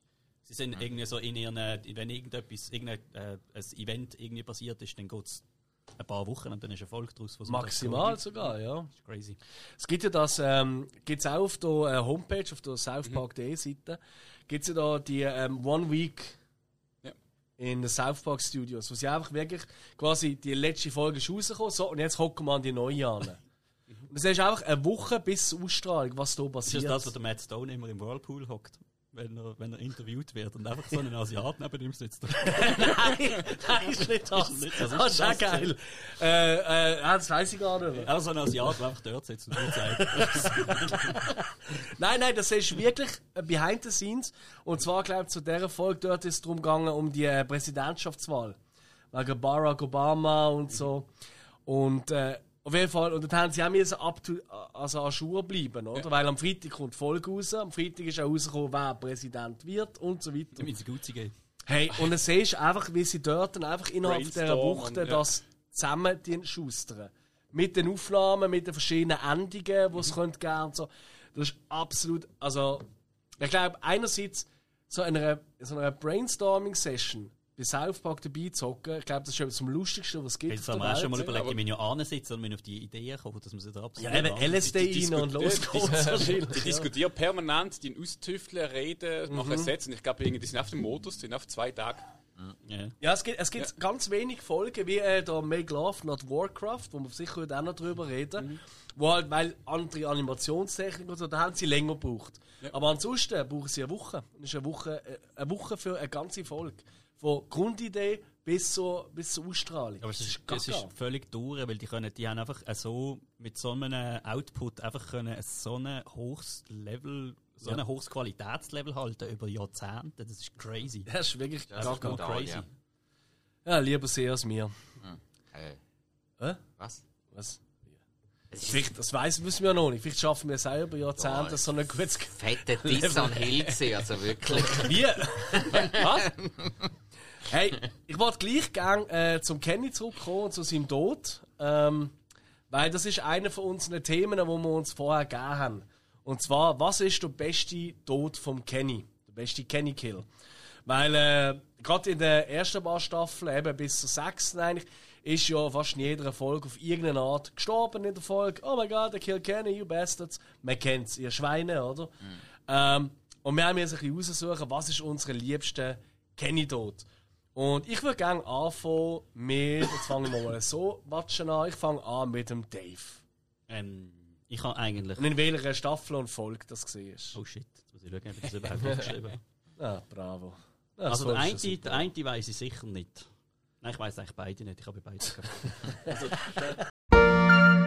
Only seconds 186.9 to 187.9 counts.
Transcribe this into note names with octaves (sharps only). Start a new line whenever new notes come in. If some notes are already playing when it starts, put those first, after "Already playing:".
F3 A#3 A#4 D5
F6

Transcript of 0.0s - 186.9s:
Sie sind irgendwie so in ihren. Wenn irgendetwas, irgendein äh, ein Event irgendwie passiert ist, dann geht es ein paar Wochen und dann ist Erfolg daraus. was man maximal sogar, ja. Das ist crazy. Es gibt ja das, ähm, gibt's auch auf der äh, Homepage, auf der southpark.de Seite, gibt's ja da die ähm, One Week Ja. in den South Park Studios, wo sie einfach wirklich quasi die letzte Folge ist rausgekommen, so, und jetzt hocken wir an die neue an. und das ist einfach eine Woche bis zur Ausstrahlung, was da Ist passiert. das das, wo der Matt Stone immer im Whirlpool hockt? Wenn er, wenn er interviewt wird und einfach so ein Asiat neben ihm sitzt. nein, nein, ist nicht das. Ist nicht- das ist ist auch das geil. Äh, äh, das weiß ich gar nicht. Auch so ein Asiat, der einfach dort sitzt und dir zeigt. Nein, nein, das ist wirklich behind the scenes. Und zwar, glaube ich, zu dieser Folge dort ist es darum gegangen, um die äh, Präsidentschaftswahl. Wegen Barack Obama und so. Und äh, auf jeden Fall, und dann haben sie auch müssen up to, also an Schuhe bleiben, oder? Weil am Freitag kommt die Folge raus. Am Freitag ist auch rausgekommen, wer Präsident wird und so weiter. Damit es gut geht. Hey, und dann siehst du einfach, wie sie dort dann einfach innerhalb dieser Woche ja. das zusammen schustern. Mit den Aufnahmen, mit den verschiedenen Endungen, Mhm. die es könnte geben und so. Das ist absolut, also, ich glaube, einerseits so einer, so einer Brainstorming-Session bei South Park dabei zu hocken, ich glaube, das ist etwas vom Lustigsten, was es gibt. Jetzt auf haben der wir auch schon mal überlegt, ich ja ansitzen und wir auf die Idee kommen, dass wir sie da absolut Ja, eben LSD Die rein und los diskutieren- geht's Die diskutieren permanent, die austüfteln, reden, Mhm. machen Sätze. Und ich glaube, irgendwie, die sind auf dem Modus, die sind auf zwei Tage. Ja. Ja, es gibt, es gibt ganz wenig Folgen, wie äh, der Make Love Not Warcraft, wo wir sicher heute auch noch drüber reden. Wo halt, weil andere Animationstechnik und so, da haben sie länger gebraucht. Aber ansonsten brauchen sie eine Woche. Und das ist eine Woche, äh, eine Woche für eine ganze Folge. Von Grundidee bis zur, bis zur Ausstrahlung. Aber es ist, es ist völlig durch, weil die, können, die haben einfach so mit so einem Output einfach können so ein hohes Level, so ein hohes Qualitätslevel halten über Jahrzehnte. Das ist crazy. Das ist wirklich Das ist gaga. brutal, crazy. ja. Ja, lieber sehr als mir. Äh, Hä? was? Was? Ist Vielleicht, das weiss, wissen wir ja noch nicht. Vielleicht schaffen wir selber Jahrzehnte Ja, so ein gutes fette Diss an Hill also wirklich. Wie? Was? Hey, ich wollte gleich gern äh, zum Kenny zurückkommen zu seinem Tod. Ähm, weil das ist einer von unseren Themen, wo wir uns vorher gegeben haben. Und zwar, was ist der beste Tod vom Kenny? Der beste Kenny-Kill? Weil äh, gerade in der ersten paar Staffeln, eben bis zur sechsten eigentlich, ist ja fast in jeder Folge auf irgendeine Art gestorben in der Folge. Oh my god, I kill Kenny, you bastards. Man kennt's, ihr Schweine, oder? Ähm, und wir haben jetzt ein bisschen raussuchen, was ist unsere liebste Kenny-Tod. Und ich würde gerne anfangen mit, jetzt fangen wir mal so watschen an, ich fange an mit dem Dave. Ähm, ich habe eigentlich. Und in welcher Staffel und Folge das gesehen. Oh shit, jetzt muss ich schauen, ob ich das überhaupt aufgeschrieben habe. Ah, bravo. Ja, Also so der eine, der eine weiß ich sicher nicht. Nein, ich weiß eigentlich beide nicht. Ich habe beide also,